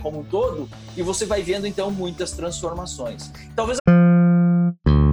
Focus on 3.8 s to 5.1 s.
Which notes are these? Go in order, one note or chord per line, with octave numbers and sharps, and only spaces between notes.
F3
D2